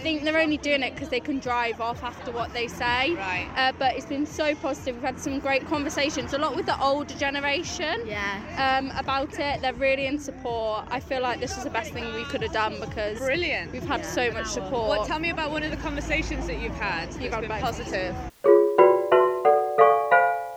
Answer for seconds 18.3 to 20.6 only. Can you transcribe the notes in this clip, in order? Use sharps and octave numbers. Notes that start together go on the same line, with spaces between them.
F4 G#4 C#5
F#4 B4 D5 G5 B5
F#4 B4 E5 A5 C6
A4 D5 F#5
A4 D5 F5 G#5 C#6
C5 F5 G#5 B5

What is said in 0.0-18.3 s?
think they're only doing it because they can drive off after what they say. Right. Uh, but it's been so positive. We've had some great conversations, a lot with the older generation. Yeah. Um, about it, they're really in support. I feel like this is the best thing we could have done because Brilliant. We've had so much support. What, tell me about one of the conversations that you've had You've been positive.